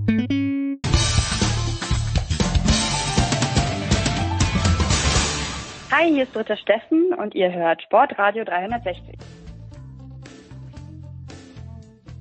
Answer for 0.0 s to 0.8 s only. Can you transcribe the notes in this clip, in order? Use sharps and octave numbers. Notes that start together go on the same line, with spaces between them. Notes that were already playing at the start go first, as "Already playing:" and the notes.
Already playing: G#2
A3
B3
C#4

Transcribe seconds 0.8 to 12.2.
Hi, hier ist Britta Steffen und ihr hört Sportradio 360.